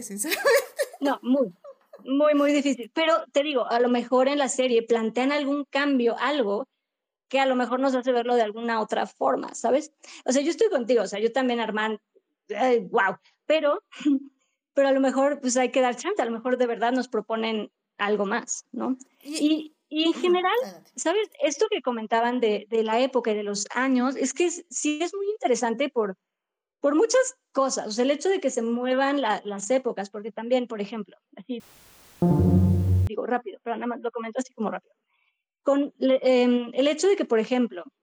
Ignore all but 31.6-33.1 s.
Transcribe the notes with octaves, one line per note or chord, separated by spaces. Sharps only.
F3
D3
F#2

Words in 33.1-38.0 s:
digo rápido, pero nada más lo comento así como rápido. Con em, el hecho de que, por ejemplo,